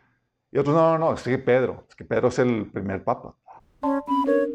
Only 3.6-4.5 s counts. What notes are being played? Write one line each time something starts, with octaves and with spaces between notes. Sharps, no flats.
C#4 D5 A5 C6
C4 C#4 B5
D4 A#4 B4 C#5